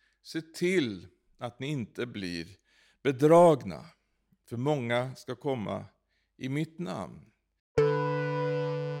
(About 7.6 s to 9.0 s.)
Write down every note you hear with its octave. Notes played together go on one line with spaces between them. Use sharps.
D3 A4 B4